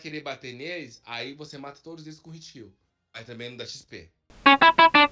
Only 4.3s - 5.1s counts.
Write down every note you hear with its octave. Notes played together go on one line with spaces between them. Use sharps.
C#4
E4
E4
D4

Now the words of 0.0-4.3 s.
querer bater neles, aí você mata todos eles com hit kill. Aí também não dá XP.